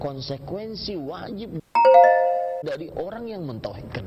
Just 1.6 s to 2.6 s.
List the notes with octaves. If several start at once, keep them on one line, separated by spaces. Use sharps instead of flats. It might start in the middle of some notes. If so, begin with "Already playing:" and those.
A#5
C5
F5
D#5